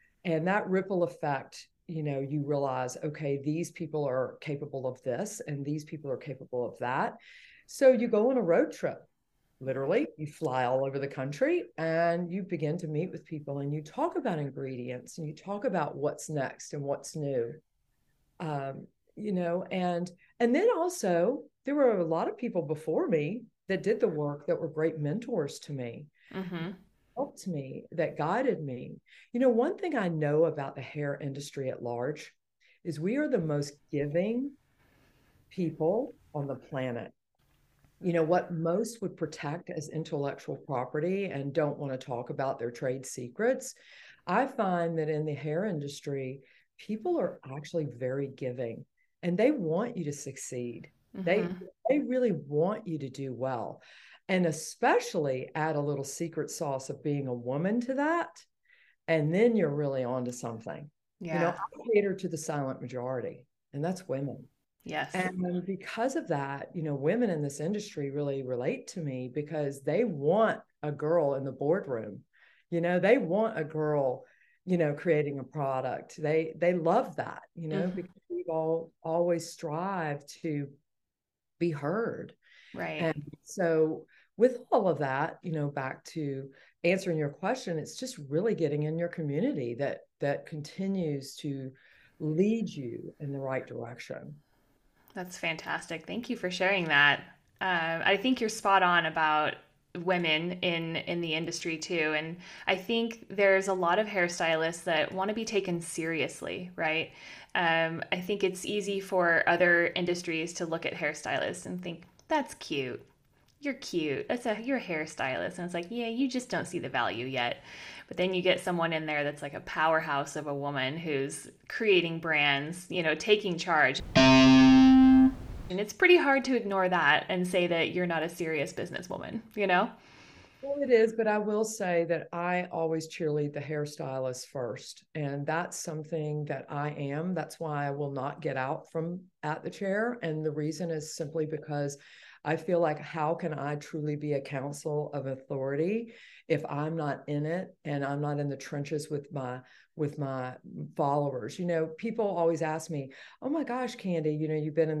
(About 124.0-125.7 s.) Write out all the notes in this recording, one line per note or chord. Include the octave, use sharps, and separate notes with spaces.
C4 E5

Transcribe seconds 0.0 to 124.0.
And that ripple effect you know you realize okay these people are capable of this and these people are capable of that so you go on a road trip literally you fly all over the country and you begin to meet with people and you talk about ingredients and you talk about what's next and what's new. Um, you know and and then also there were a lot of people before me that did the work that were great mentors to me mm-hmm. helped me that guided me. You know one thing i know about the hair industry at large is we are the most giving people on the planet you know what most would protect as intellectual property and don't want to talk about their trade secrets i find that in the hair industry people are actually very giving and they want you to succeed mm-hmm. they they really want you to do well and especially add a little secret sauce of being a woman to that and then you're really on to something yeah. you know i cater to the silent majority and that's women Yes. And because of that, you know, women in this industry really relate to me because they want a girl in the boardroom. You know, they want a girl, you know, creating a product. They they love that, you know, mm-hmm. because we've all always strive to be heard. Right. And so with all of that, you know, back to answering your question, it's just really getting in your community that that continues to lead you in the right direction. That's fantastic. Thank you for sharing that. Uh, I think you're spot on about women in in the industry too and i think there's a lot of hairstylists that want to be taken seriously right? Um, i think it's easy for other industries to look at hairstylists and think that's cute. You're cute. That's a you're a hairstylist. And it's like yeah you just don't see the value yet but then you get someone in there that's like a powerhouse of a woman who's creating brands, you know, taking charge.